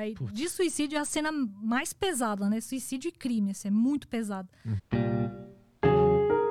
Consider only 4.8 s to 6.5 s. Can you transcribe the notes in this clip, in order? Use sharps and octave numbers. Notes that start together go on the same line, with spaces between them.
C2 A#2 G3
E2 C#3 F#3 G#4
A#4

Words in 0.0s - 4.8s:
Aí, de suicídio é a cena mais pesada, né? Suicídio e crime, assim, é muito pesado.